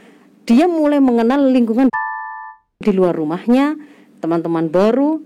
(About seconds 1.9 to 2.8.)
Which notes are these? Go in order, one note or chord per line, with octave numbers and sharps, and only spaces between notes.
A5 B5 D6 A6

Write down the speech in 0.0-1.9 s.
Dia mulai mengenal lingkungan